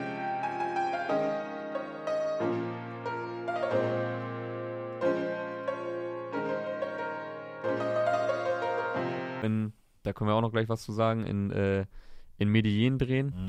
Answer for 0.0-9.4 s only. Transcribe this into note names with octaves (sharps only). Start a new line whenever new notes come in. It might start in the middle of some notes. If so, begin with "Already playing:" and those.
Already playing: C3 F3 G#3 C#4 G5
G#5
G#5
G5
F5
D#3 G#3 C#4 D#5
C#5
D#5
A#2 F3 A#3 C#4
A#4
F5
D#5
C#5
A#2 G#3 C4 C5
F3 G#3 C#4 C5
C#5
D#3 G#3 C#4 A#4
C5
C5
C#5
A#4
A#2 G#3 C#4 C5
D#5
D#5
F5
D#5
C#5
C5
A#4
A#4
C3 F3 C4